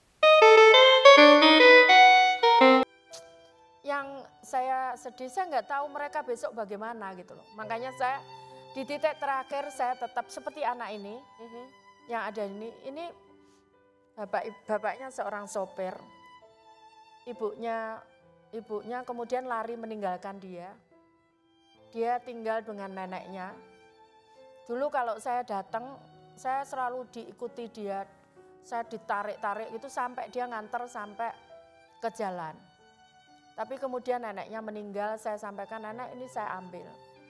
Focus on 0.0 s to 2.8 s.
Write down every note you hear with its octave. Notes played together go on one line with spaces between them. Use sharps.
D#5
A4
A4
C5
C#5
D4
D#4
B4
F#5
A#4
C4